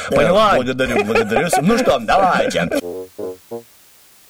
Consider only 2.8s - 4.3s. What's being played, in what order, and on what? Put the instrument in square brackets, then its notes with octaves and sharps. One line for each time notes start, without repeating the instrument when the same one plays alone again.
[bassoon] F2
F#2
G#2
F#2
A#2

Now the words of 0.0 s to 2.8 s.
Э, Понимаете? Благодарю, благодарю. Ну что, давайте.